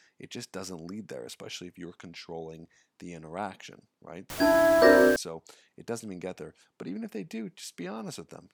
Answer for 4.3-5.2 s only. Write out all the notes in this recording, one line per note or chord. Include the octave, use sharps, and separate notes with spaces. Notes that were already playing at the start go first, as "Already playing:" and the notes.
C#4 D4 E4 A5 G#6
C4 D4 F#4 A#4 B4 D5 G6 A#6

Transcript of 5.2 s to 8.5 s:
So it doesn't even get there. But even if they do, just be honest with them.